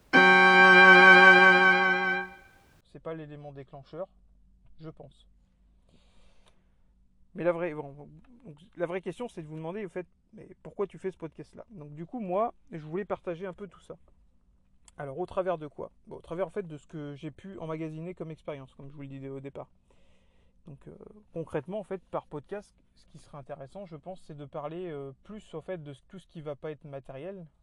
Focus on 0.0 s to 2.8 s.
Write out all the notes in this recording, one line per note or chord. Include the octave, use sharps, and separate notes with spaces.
F#3 G5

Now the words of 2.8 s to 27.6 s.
C'est pas l'élément déclencheur, je pense. Mais la vraie, bon, donc, la vraie question, c'est de vous demander, au fait, mais pourquoi tu fais ce podcast-là? Donc, du coup, moi, je voulais partager un peu tout ça. Alors, au travers de quoi? Au travers, en fait, de ce que j'ai pu emmagasiner comme expérience, comme je vous le disais au départ. Donc, euh, concrètement, en fait, par podcast, ce qui serait intéressant, je pense, c'est de parler euh, plus, en fait, de tout ce qui va pas être matériel.